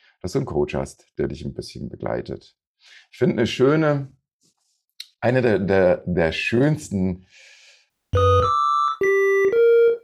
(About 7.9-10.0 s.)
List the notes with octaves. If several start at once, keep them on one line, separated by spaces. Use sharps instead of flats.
F#2 B4 D#6
D6 E6
G4 B6
A#4